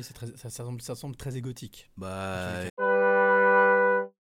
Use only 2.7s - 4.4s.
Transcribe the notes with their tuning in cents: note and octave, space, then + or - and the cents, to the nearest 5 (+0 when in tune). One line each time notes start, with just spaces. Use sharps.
G3 +0 B4 +0